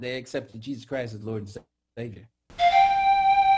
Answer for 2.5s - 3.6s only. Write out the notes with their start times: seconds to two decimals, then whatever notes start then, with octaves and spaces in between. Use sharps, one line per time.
2.59 F5
2.71 G5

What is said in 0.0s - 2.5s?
They accepted Jesus Christ as Lord and Savior.